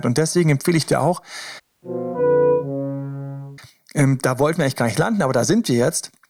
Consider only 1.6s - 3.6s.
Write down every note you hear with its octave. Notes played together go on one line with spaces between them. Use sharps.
B2 F3
F2 D3 B4
C#3